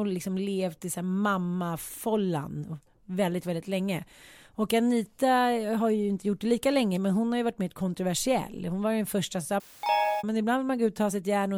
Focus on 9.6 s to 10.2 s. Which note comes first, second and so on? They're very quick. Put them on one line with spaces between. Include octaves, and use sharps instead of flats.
G#5 A#5 D#5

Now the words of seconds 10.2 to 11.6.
men ibland vill man gå ut och ta sig ett järn och